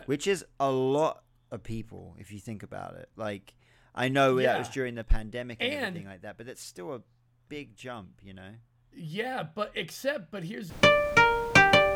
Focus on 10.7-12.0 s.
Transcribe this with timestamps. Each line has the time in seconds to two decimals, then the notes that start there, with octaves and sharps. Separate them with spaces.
10.83 D5
11.17 A#4
11.55 G4
11.73 D5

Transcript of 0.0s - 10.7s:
which is a lot of people if you think about it. Like, I know that was during the pandemic and, And- everything like that, but it's still a big jump, you know. Yeah, but except, but here's